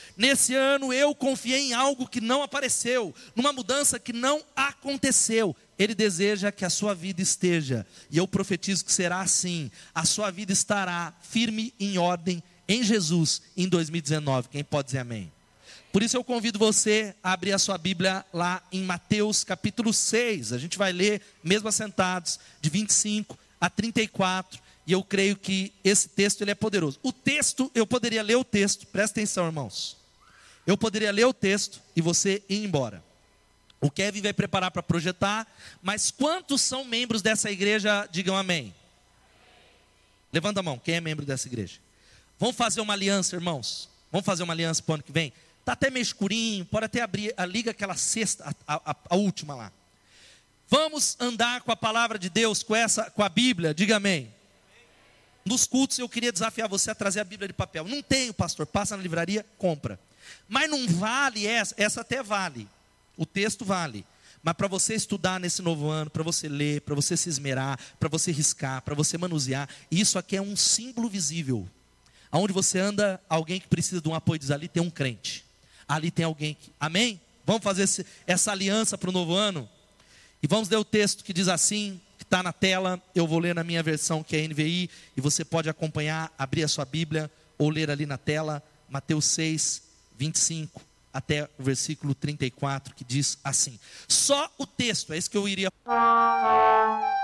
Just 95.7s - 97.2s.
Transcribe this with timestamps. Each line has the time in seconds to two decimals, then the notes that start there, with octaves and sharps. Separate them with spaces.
95.88 A#3 G5
96.16 G5
96.43 A3 F#5
96.71 G#5
96.98 G#5
97.02 G5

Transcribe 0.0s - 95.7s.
Nesse ano eu confiei em algo que não apareceu, numa mudança que não aconteceu. Ele deseja que a sua vida esteja, e eu profetizo que será assim. A sua vida estará firme em ordem em Jesus em 2019. Quem pode dizer amém? Por isso eu convido você a abrir a sua Bíblia lá em Mateus capítulo 6. A gente vai ler, mesmo assentados, de 25 a 34. E eu creio que esse texto ele é poderoso. O texto, eu poderia ler o texto, presta atenção, irmãos. Eu poderia ler o texto e você ir embora. O Kevin vai preparar para projetar, mas quantos são membros dessa igreja? Digam amém. Levanta a mão, quem é membro dessa igreja? Vamos fazer uma aliança, irmãos. Vamos fazer uma aliança para o ano que vem? Está até meio escurinho, pode até abrir, a, liga aquela sexta, a, a, a, última lá. Vamos andar com a palavra de Deus, com essa, com a Bíblia, diga amém. Nos cultos eu queria desafiar você a trazer a Bíblia de papel. Não tenho, pastor. Passa na livraria, compra. Mas não vale essa, essa até vale. O texto vale. Mas para você estudar nesse novo ano, para você ler, para você se esmerar, para você riscar, para você manusear, isso aqui é um símbolo visível. Aonde você anda, alguém que precisa de um apoio diz ali tem um crente. Ali tem alguém que. Amém? Vamos fazer esse, essa aliança para o novo ano? E vamos ler o texto que diz assim: está na tela, eu vou ler na minha versão que é NVI, e você pode acompanhar, abrir a sua Bíblia ou ler ali na tela, Mateus 6, 25 até o versículo 34, que diz assim: Só o texto, é isso que eu iria